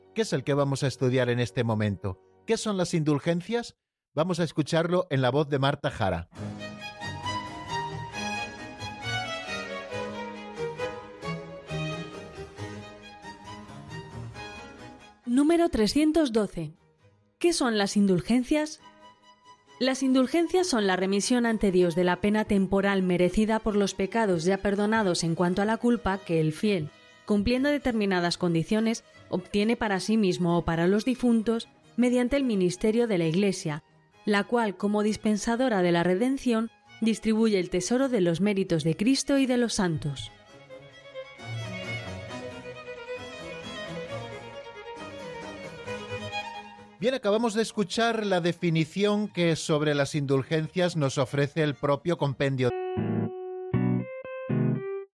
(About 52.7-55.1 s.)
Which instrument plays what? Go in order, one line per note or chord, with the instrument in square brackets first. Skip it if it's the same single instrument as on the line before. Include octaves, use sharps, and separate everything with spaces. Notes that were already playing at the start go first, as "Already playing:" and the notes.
Already playing: [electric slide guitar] F#4
A2 E3 G3 A#3
B2 F#3 B3 D4 F#4
C5
C5
C3 D#3 G#3 B3 F#4
G4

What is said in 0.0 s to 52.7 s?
que es el que vamos a estudiar en este momento. ¿Qué son las indulgencias? Vamos a escucharlo en la voz de Marta Jara. Número 312. ¿Qué son las indulgencias? Las indulgencias son la remisión ante Dios de la pena temporal merecida por los pecados ya perdonados en cuanto a la culpa que el fiel, cumpliendo determinadas condiciones, obtiene para sí mismo o para los difuntos mediante el ministerio de la Iglesia, la cual, como dispensadora de la redención, distribuye el tesoro de los méritos de Cristo y de los santos. Bien, acabamos de escuchar la definición que sobre las indulgencias nos ofrece el propio compendio